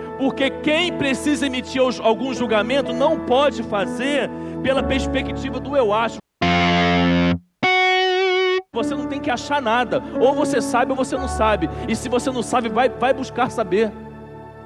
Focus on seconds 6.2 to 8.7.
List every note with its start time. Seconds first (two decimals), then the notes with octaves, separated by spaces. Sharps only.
6.42 F2 F4
7.64 F#4